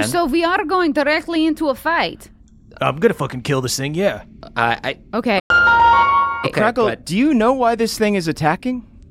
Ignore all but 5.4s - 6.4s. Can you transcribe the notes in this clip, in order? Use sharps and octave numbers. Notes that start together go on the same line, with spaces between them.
F6
A#5
A#5
C#6